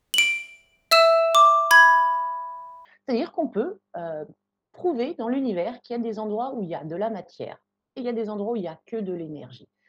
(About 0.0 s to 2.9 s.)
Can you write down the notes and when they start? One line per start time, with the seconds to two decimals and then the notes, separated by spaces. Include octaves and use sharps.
0.14 D7 F#7
0.91 E5 E6 E7
1.35 D6
1.71 B5 G#6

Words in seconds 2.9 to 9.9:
C'est-à-dire qu'on peut euh, prouver dans l'univers qu'il y a des endroits où il y a de la matière et il y a des endroits où il n'y a que de l'énergie.